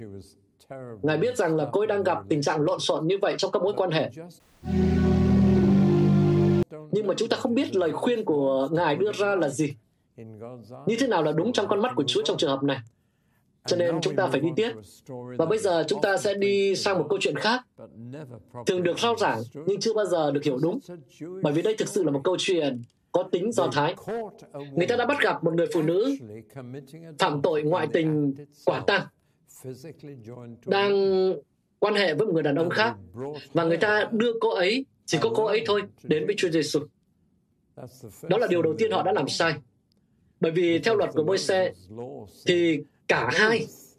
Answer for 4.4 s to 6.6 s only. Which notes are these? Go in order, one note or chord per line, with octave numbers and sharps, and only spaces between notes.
E2 B2 G3 F#4
G2 D3 G3 F4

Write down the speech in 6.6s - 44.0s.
Nhưng mà chúng ta không biết lời khuyên của Ngài đưa ra là gì. Như thế nào là đúng trong con mắt của Chúa trong trường hợp này. Cho nên chúng ta phải đi tiếp. Và bây giờ chúng ta sẽ đi sang một câu chuyện khác, thường được rao giảng nhưng chưa bao giờ được hiểu đúng, bởi vì đây thực sự là một câu chuyện có tính do thái. Người ta đã bắt gặp một người phụ nữ phạm tội ngoại tình quả tang, đang quan hệ với một người đàn ông khác, và người ta đưa cô ấy, chỉ có cô ấy thôi, đến với Chúa Giêsu. Đó là điều đầu tiên họ đã làm sai. Bởi vì theo luật của Môi-se thì cả hai,